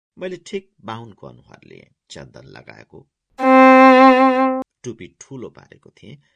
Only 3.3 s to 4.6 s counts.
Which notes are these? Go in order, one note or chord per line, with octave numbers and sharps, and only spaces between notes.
C4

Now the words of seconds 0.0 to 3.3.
मैले ठिक बाहुनको अनुहार लिएँ चन्दन लगाएको